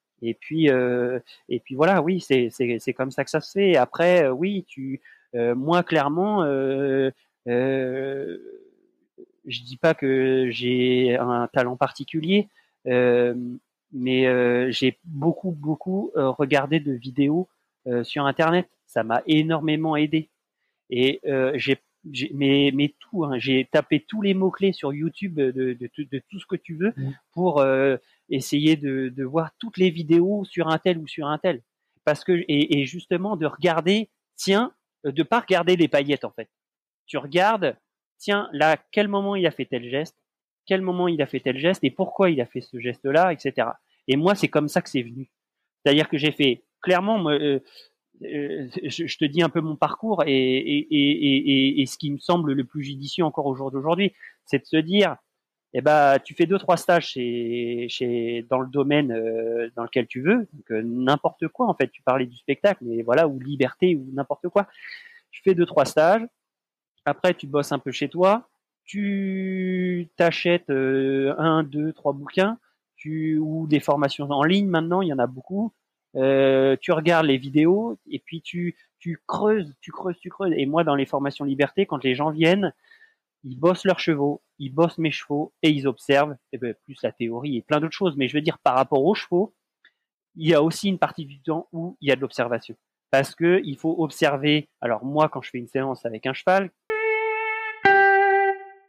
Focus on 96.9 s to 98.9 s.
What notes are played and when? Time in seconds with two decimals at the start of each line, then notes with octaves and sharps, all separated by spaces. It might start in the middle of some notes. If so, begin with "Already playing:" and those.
Already playing: A4
97.85 G4